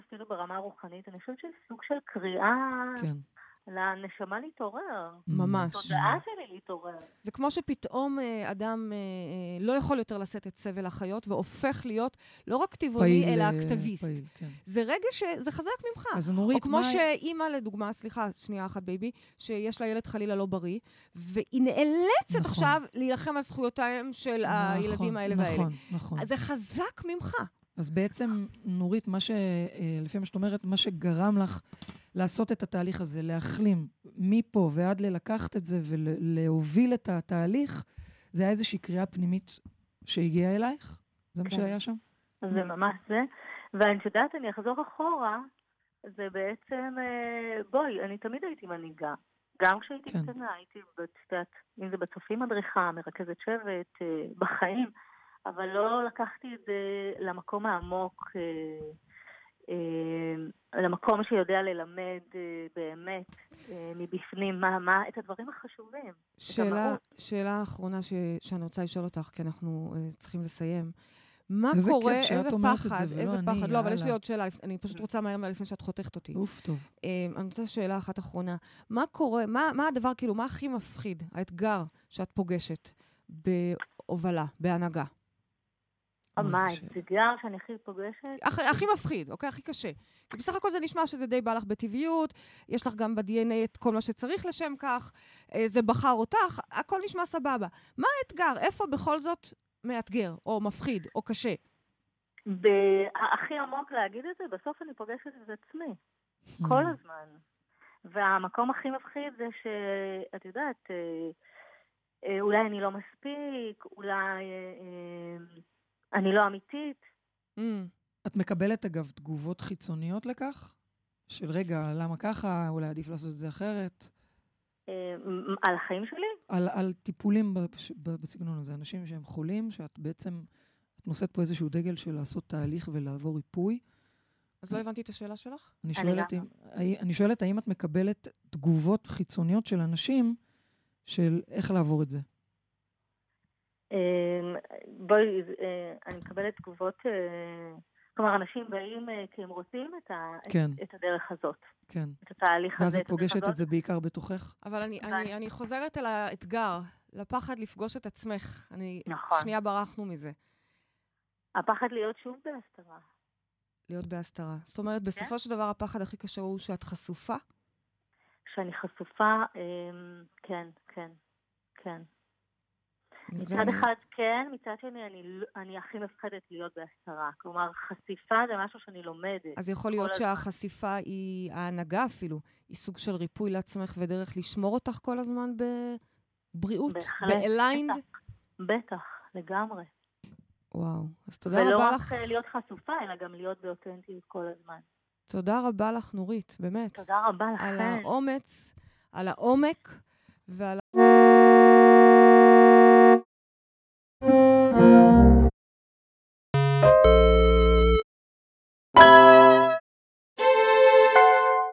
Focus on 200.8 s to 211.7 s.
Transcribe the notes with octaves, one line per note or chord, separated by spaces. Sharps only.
A#3 F#4
C4
F3 A#3
C2
C#3
C5 D#5
A#1 A4
C3 E5 B5 G#6
A4 C5
F#5 C6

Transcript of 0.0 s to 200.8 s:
אפילו ברמה רוחנית, אני חושבת שזה סוג של קריאה כן. לנשמה להתעורר. ממש. תודעה שלי להתעורר. זה כמו שפתאום אה, אדם אה, אה, לא יכול יותר לשאת את סבל החיות, והופך להיות לא רק טבעוני, פעיל, אלא אקטיביסט. פעיל, כן. זה רגע שזה חזק ממך. אז נורית, או כמו מה- שאימא, לדוגמה, סליחה, שנייה אחת, בייבי, שיש לה ילד חלילה לא בריא, והיא נאלצת נכון. עכשיו להילחם על זכויותיהם של הילדים נכון, האלה והאלה. נכון, נכון. אז זה חזק ממך. אז בעצם, נורית, מה ש... אה, לפי מה שאת אומרת, מה שגרם לך לעשות את התהליך הזה, להחלים מפה ועד ללקחת את זה ולהוביל את התהליך, זה היה איזושהי קריאה פנימית שהגיעה אלייך? זה מה כן. שהיה שם? זה ממש זה. ואני יודעת, אני אחזור אחורה, זה בעצם, אה, בואי, אני תמיד הייתי מנהיגה. גם כשהייתי כן. קטנה, הייתי, את יודעת, אם זה בצופים מדריכה, מרכזת שבט, אה, בחיים, אבל לא לקחתי את זה למקום העמוק, אה, אה, למקום שיודע ללמד אה, באמת מבפנים מה, מה, את הדברים החשובים. שאלה. שאלה אחרונה ש, שאני רוצה לשאול אותך, כי אנחנו uh, צריכים לסיים. מה איזה קורה, כיף שאת איזה אומרת את פחד, זה ולא איזה אני, פחד. לא, אבל יש לי יאללה. עוד שאלה, אני פשוט רוצה מהר מהר לפני שאת חותכת אותי. אוף, טוב. אני רוצה שאלה אחת אחרונה. מה קורה, מה, מה הדבר, כאילו, מה הכי מפחיד, האתגר שאת פוגשת בהובלה, בהנהגה? זה ש- האתגר שאני הכי פוגשת? הכי, הכי מפחיד, אוקיי? הכי קשה. כי בסך הכל זה נשמע שזה די בא לך בטבעיות, יש לך גם ב-DNA את כל מה שצריך לשם כך, אה, זה בחר אותך, הכל נשמע סבבה. מה האתגר? איפה בכל זאת מאתגר, או מפחיד, או קשה? הכי עמוק להגיד את זה, בסוף אני פוגשת את עצמי, כל הזמן. והמקום הכי מפחיד זה שאת יודעת, אה, אה, אולי אני לא מספיק, אולי אה, אה, אני לא אמיתית. Mm, את מקבלת, אגב, תגובות חיצוניות לכך? של רגע, למה ככה? אולי עדיף לעשות את זה אחרת? אה, על החיים שלי? על, על טיפולים בש- ב- בסגנון הזה, אנשים שהם חולים, שאת בעצם, את נושאת פה איזשהו דגל של לעשות תהליך ולעבור ריפוי. אז לא הבנתי את השאלה שלך? אני אני שואלת, גם אם, האי- אני שואלת האם את מקבלת תגובות חיצוניות של אנשים של איך לעבור את זה. אה, בואי, אה, אני מקבלת תגובות, אה, כלומר, אנשים באים אה, כי הם רוצים את ה- כן. את- את הדרך הזאת, כן. את התהליך הזה. ואז את פוגשת הזאת. את זה בעיקר בתוכך? אבל אני. אני, אני חוזרת אל האתגר, לפחד לפגוש את עצמך. אני, נכון. שנייה ברחנו מזה. הפחד להיות שוב בהסתרה. להיות בהסתרה. זאת אומרת, בסופו של דבר הפחד הכי קשה הוא שאת חשופה. שאני חשופה, אמ, כן, כן, כן. מצד אחד כן, מצד שני אני, לא- אני הכי מפחדת להיות בהסתרה. כלומר, חשיפה זה משהו שאני לומדת. אז יכול להיות. שהחשיפה היא, ההנהגה אפילו, היא סוג של ריפוי לעצמך ודרך לשמור אותך כל הזמן בבריאות, באליינד. בטח. בטח, לגמרי. וואו, אז תודה ולא רבה רק לך. אה, להיות חשופה, אלא גם להיות באותנטיות כל הזמן. תודה רבה לך, נורית, באמת. תודה רבה על לכם. האומץ, על העומק ועל